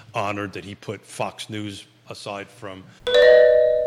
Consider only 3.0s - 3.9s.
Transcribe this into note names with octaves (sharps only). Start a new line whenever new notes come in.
B4
D5
D#5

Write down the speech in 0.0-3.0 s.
honored that he put Fox News aside from,